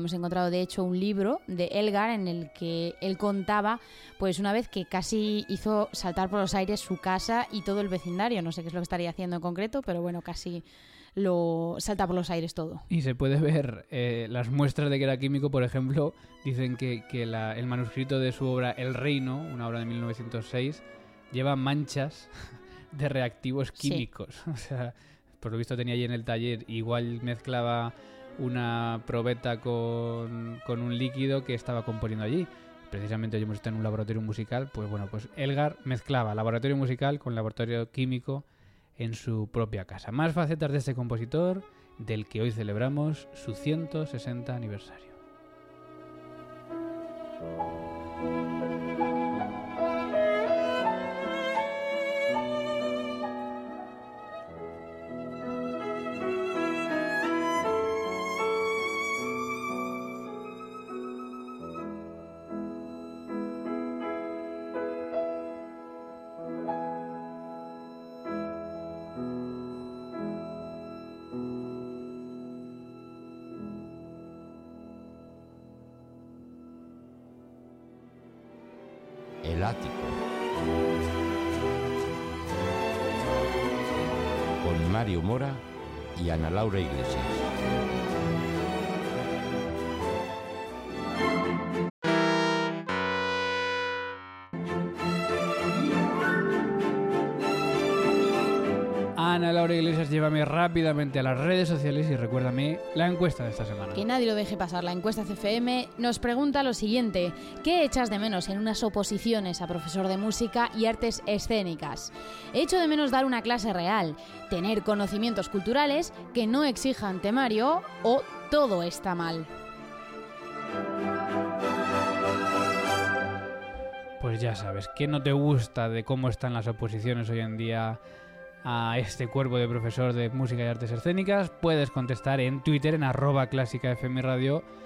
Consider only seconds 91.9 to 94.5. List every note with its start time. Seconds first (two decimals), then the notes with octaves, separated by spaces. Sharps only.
92.04 E3 G3 E4 A#4
92.89 F#2 B4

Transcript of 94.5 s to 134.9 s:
Ana Laura Iglesias, llévame rápidamente a las redes sociales y recuérdame la encuesta de esta semana. Que nadie lo deje pasar. La encuesta CFM nos pregunta lo siguiente: ¿Qué echas de menos en unas oposiciones a profesor de música y artes escénicas? Echo de menos dar una clase real, tener conocimientos culturales que no exijan temario o todo está mal. Pues ya sabes, ¿qué no te gusta de cómo están las oposiciones hoy en día a este cuerpo de profesor de música y artes escénicas? Puedes contestar en Twitter en arroba clásica FM Radio